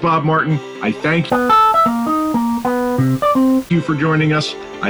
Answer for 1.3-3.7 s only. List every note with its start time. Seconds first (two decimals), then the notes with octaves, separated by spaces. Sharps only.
1.32 B3
1.49 A4
1.74 E5
1.86 A#3
2.07 D#4
2.34 A#3
2.65 B3
2.98 C3
3.22 D5
3.35 C4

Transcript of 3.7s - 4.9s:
you for joining us. I